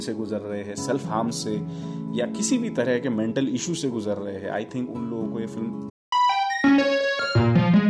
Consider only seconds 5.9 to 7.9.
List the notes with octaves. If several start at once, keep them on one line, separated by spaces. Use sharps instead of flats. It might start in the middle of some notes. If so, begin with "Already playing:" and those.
B5
G5
A#6
C#4
C#5
C#5
F6
A#2
F3
G#3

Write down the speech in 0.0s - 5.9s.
से गुजर रहे हैं सेल्फ हार्म से, या किसी भी तरह के मेंटल इशू से गुजर रहे हैं आई थिंक उन लोगों को ये फ़िल्म